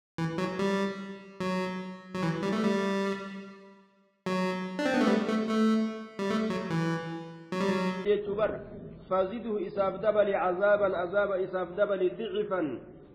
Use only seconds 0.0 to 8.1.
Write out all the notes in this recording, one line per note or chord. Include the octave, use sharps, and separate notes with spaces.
E3
F#3
G3
F#3
F#3
E3
G3
A3
G3
F#3
D4
C4
B3
A3
G3
A3
A3
G3
A3
F#3
E3
F#3
G3
F#3